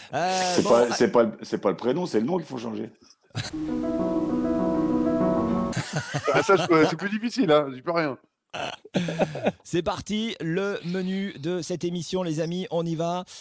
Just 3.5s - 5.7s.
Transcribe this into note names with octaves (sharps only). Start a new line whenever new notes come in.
D#3
B3
E4
F#3
D#3
B3
E4
F#3
D#3
B3
E4
F#3
D#2
F#3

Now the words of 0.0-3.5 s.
Euh, C'est bon, pas, c'est pas, le- c'est pas le prénom, c'est le nom qu'il faut changer.